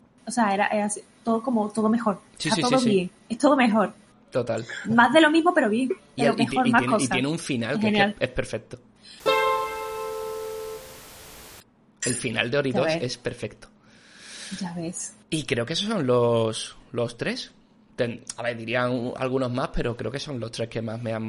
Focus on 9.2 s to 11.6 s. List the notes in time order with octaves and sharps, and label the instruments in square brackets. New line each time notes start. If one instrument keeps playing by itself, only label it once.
[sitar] A4 C5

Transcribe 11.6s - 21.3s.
El final de Ori 2 es perfecto. Ya ves. Y creo que esos son los, los tres. A ver, dirían algunos más, pero creo que son los tres que más me han